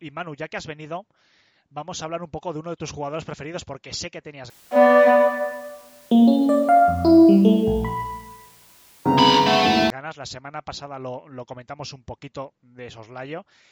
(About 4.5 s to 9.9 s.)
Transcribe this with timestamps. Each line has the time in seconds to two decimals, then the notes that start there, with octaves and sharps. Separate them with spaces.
4.73 B3 D5
6.11 A#3
6.28 C#4
6.49 D5
6.69 F5
6.88 F2
7.05 E4
7.29 G3
7.45 A3
7.67 A#1
7.85 B5
9.06 G1 C#3 B3 C4 A#5
9.18 D3 B5
9.46 A3 F#5
9.64 D#2 G#2 E4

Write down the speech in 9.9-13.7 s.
ganas. La semana pasada lo, comentamos un poquito de soslayo.